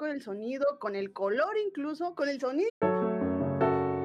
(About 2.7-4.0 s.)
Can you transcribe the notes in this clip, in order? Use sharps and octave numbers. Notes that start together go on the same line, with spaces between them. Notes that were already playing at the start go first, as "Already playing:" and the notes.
F#3 A4 C#5
A3
F#2
C#3
F#2 F#4 A4